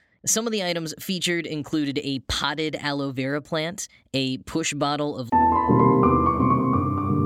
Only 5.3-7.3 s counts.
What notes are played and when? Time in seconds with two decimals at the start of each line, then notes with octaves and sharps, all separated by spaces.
5.32 E2 A5
5.52 C6
5.55 B5
5.68 C3 D#3 G3 A#3
5.79 C6
6.03 E2 D6
6.26 C#6
6.38 C3 D#3 G3 A#3 C6
6.50 C#6
6.73 G2 D6
6.98 D6
7.08 D3 G3 A#3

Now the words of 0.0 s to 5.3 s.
Some of the items featured included a potted aloe vera plant, a push bottle of